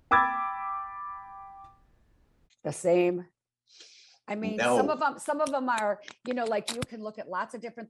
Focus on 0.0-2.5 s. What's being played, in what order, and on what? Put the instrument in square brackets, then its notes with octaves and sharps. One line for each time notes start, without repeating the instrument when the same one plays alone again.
[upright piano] G5 B5 D6 E6 G#6 A6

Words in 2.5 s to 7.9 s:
the same I mean, No. some of them, some of them are, you know, like you can look at lots of different